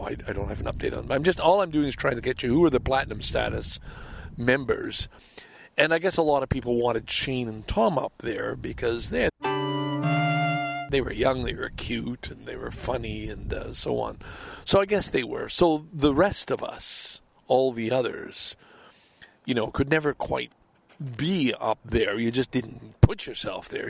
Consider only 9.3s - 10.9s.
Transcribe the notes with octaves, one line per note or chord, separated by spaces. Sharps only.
C#3 D4 G4 A5 B5
D#3 F5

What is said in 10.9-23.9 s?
they were young, they were cute, and they were funny, and uh, so on. So I guess they were. So the rest of us, all the others, you know, could never quite be up there. You just didn't put yourself there.